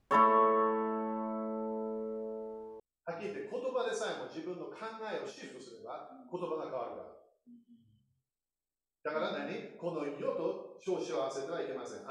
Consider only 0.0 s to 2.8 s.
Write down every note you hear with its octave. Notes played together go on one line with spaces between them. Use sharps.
A3 E4 A4 C#5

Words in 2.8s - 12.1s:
はっきり言って言葉でさえも自分の考えをシフトすれば言葉が変わるから。だから何？この世と調子を合わせてはいけません。